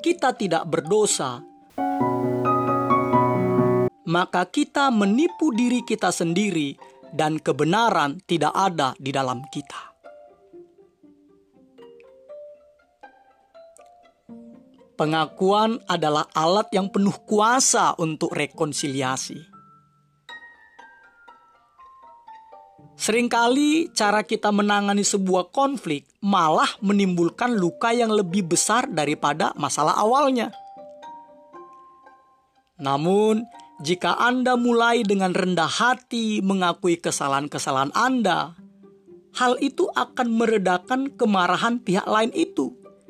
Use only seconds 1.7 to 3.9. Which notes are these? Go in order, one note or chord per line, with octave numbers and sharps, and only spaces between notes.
C#4 F#5
B2 B5
B2
C#4 D#6
C#4 D#6
B2 C#6
B2 B5
F#3
B2